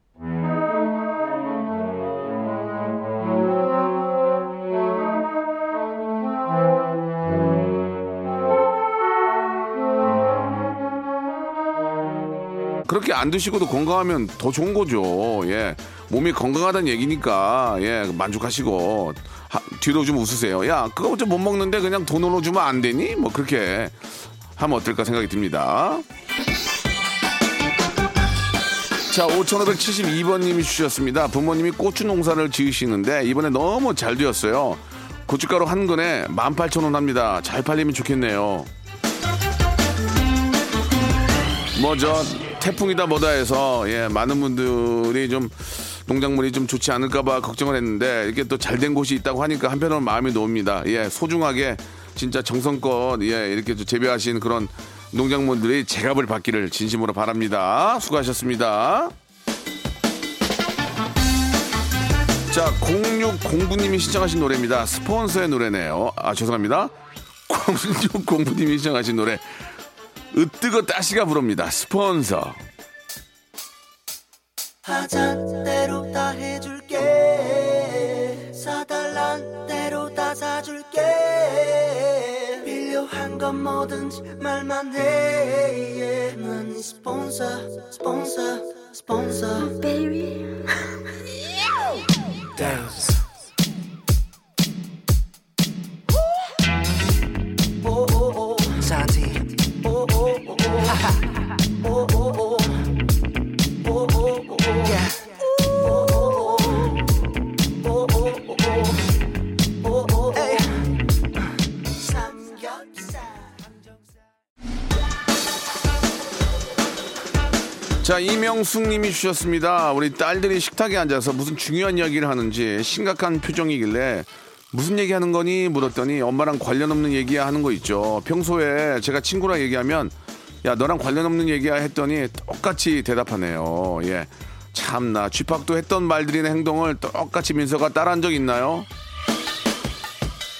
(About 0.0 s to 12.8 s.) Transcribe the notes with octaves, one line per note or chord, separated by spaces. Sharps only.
E2
D#4
A3
D#4
C#3
A3
F#2
C#3
A2
G#3
A2
A2
F#3
C4
F#3
C4
F#3
F#3
A3
D#4
D#4
D#4
A3
A3
C4
E3
E3
E3
F#2
F#3
F#2
F#2
C4
A4
A4
F#4
A3
A3
C4
G#2
C#4
C#4
C#4
C#4
D#4
D#4
D#3
F#3
F#3
D#3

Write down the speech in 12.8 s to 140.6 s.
그렇게 안 드시고도 건강하면 더 좋은 거죠. 예. 몸이 건강하다는 얘기니까 예, 만족하시고 하- 뒤로 좀 웃으세요. 야, 그거 좀 못 먹는데 그냥 돈으로 주면 안 되니? 뭐 그렇게 하면 어떨까 생각이 듭니다. 자, 5572번님이 주셨습니다. 부모님이 고추 농사를 지으시는데 이번에 너무 잘 되었어요. 고춧가루 한 근에 18,000원 합니다. 잘 팔리면 좋겠네요. 뭐 저 태풍이다 뭐다 해서 예, 많은 분들이 좀 농작물이 좀 좋지 않을까봐 걱정을 했는데 이게 또 잘 된 곳이 있다고 하니까 한편으로는 마음이 놓습니다. 예, 소중하게 진짜 정성껏 예, 이렇게 좀 재배하신 그런 농작물들이 제값을 받기를 진심으로 바랍니다. 수고하셨습니다. 자, 0609님이 신청하신 노래입니다. 스폰서의 노래네요. 아, 죄송합니다. 0609님이 신청하신 노래. 으뜨거 따시가 부릅니다. 스폰서. 하잔 대로 다 해줄 필요한 건 뭐든지 말만 해난네 스폰서 스폰서 스폰서 댄스 자, 이명숙 님이 주셨습니다. 우리 딸들이 식탁에 앉아서 무슨 중요한 이야기를 하는지 심각한 표정이길래 무슨 얘기 하는 거니? 물었더니 엄마랑 관련 없는 얘기야 하는 거 있죠. 평소에 제가 친구랑 얘기하면 야, 너랑 관련 없는 얘기야 했더니 똑같이 대답하네요. 예. 참나, 쥐팍도 했던 말들이나 행동을 똑같이 민서가 따라한 적 있나요?